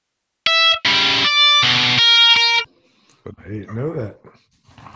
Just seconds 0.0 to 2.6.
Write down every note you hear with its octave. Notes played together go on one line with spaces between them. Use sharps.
E5
C#3 G3
D5
B2 D3
A#4
A#4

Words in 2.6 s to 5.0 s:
But, I didn't know that.